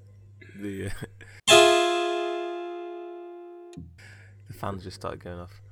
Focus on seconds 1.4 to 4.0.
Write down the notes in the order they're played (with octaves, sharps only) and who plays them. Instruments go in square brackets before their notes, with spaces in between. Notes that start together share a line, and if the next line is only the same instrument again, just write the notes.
[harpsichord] F4 G#4 E5 G#5 A5 C6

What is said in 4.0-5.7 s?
the fans just started going off.